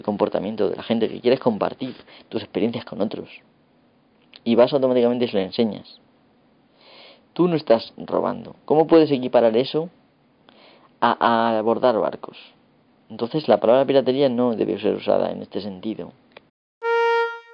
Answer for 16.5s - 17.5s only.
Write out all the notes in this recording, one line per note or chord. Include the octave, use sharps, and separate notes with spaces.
A#4